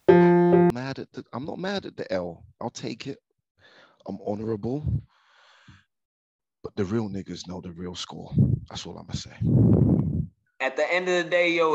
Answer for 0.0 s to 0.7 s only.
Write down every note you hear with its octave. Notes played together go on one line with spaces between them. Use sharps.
F3
F3